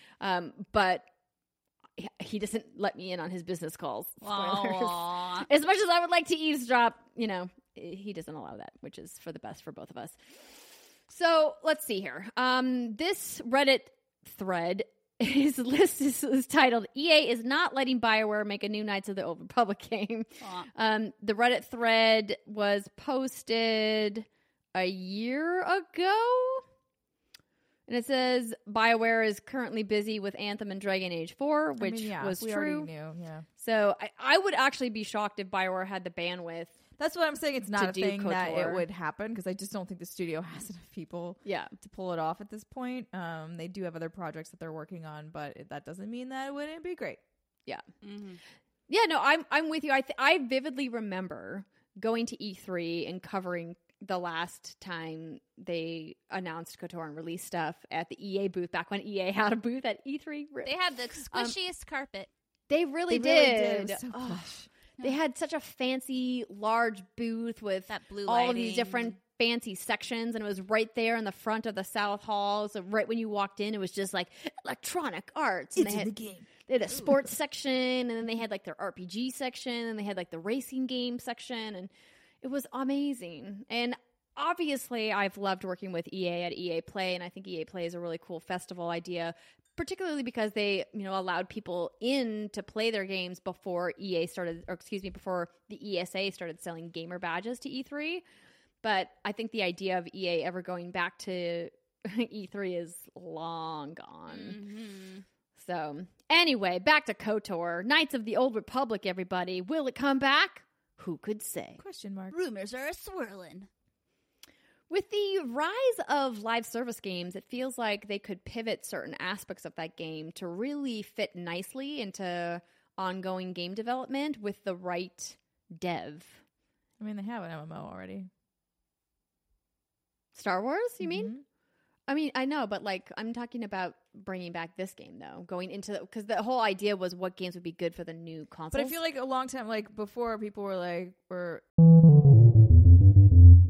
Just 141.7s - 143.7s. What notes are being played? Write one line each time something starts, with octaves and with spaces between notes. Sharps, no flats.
E3
E3
D3
C#3
A2
A#2
A2
E2
F2
G2
G2
F2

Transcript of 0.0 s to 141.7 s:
Um, but he- doesn't let me in on his business calls. Spoilers. As much as I would like to eavesdrop, you know, he doesn't allow that, which is for the best for both of us. So let's see here. Um, this Reddit thread, his list is, is titled "EA is not letting Bioware make a new Knights of the Old Republic game." Um, the Reddit thread was posted a year ago. And it says BioWare is currently busy with Anthem and Dragon Age 4, I which mean, yeah, was we true. knew. Yeah, So I, I would actually be shocked if BioWare had the bandwidth. that's what I'm saying. It's not a do thing that it would happen because I just don't think the studio has enough people Yeah. to pull it off at this point. Um, they do have other projects that they're working on, but it, that doesn't mean that it wouldn't be great. Yeah. Mhm. Yeah, no, I'm I'm with you. I th- I vividly remember going to E3 and covering the last time they announced KOTOR and released stuff at the EA booth back when EA had a booth at E3. They had the um, squishiest carpet. They really They really did. It so Oh, plush. They had such a fancy, large booth with That blue all of these different fancy sections, and it was right there in the front of the South Hall. So right when you walked in, it was just like electronic arts. And It's they in had, the game. they had a sports section, and then they had like their RPG section, and they had like the racing game section, and it was amazing. And obviously, I've loved working with EA at EA Play, and I think EA Play is a really cool festival idea, particularly because they, you know, allowed people in to play their games before EA started, or excuse me, before the ESA started selling gamer badges to E3. But I think the idea of EA ever going back to E3 is long gone. Mhm. So, anyway, back to KOTOR. Knights of the Old Republic, everybody. Will it come back? Who could say? Question mark. Rumors are a swirling. With the rise of live service games, it feels like they could pivot certain aspects of that game to really fit nicely into ongoing game development with the right dev. I mean, they have an MMO already. Star Wars, you mean? Mhm. I mean, I know, but like, I'm talking about bringing back this game though, going into because the whole idea was what games would be good for the new console. But I feel like a long time, like before, people were like, were